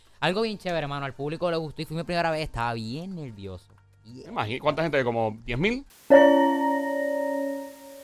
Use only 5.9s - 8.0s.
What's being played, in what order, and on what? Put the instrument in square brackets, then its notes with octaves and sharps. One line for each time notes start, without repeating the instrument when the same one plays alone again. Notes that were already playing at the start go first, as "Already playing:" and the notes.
[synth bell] C#4 C#5 D5 A#5 A#6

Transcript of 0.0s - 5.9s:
Algo bien chévere, hermano. Al público le gustó y fui mi primera vez. Estaba bien nervioso. Imagínate, ¿cuánta gente? ¿Como 10 mil?